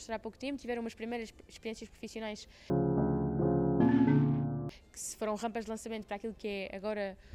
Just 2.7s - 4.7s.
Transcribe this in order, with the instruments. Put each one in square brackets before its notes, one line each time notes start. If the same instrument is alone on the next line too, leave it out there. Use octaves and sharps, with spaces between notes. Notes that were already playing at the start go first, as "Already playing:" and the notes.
Already playing: [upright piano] D2 C#3 F3
D2
C#3 F3
[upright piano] A#2 [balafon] C4
[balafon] C#4
C4
D3 D4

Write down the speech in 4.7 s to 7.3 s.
que foram rampas de lançamento para aquilo que é agora